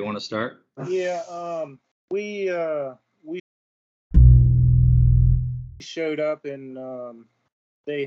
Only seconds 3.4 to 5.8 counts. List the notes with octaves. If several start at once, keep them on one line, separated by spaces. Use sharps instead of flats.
E1 B1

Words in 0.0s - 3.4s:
you want to start? Yeah, um, we uh, we